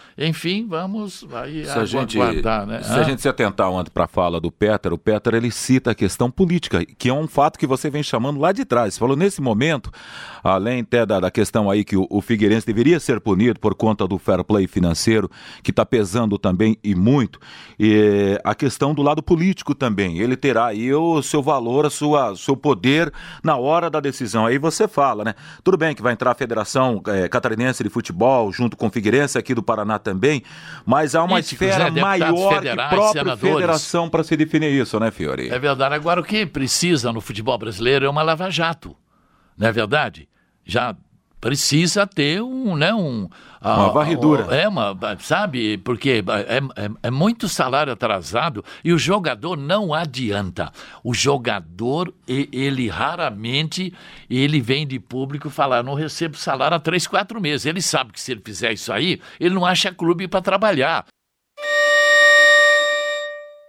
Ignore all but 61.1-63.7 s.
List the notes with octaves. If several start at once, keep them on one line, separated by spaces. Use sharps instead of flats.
D5 A#6